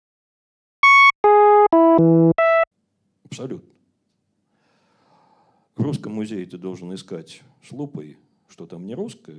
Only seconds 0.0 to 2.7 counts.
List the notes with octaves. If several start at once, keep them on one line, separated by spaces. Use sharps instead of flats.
C#6
G#4
E4
E3
E5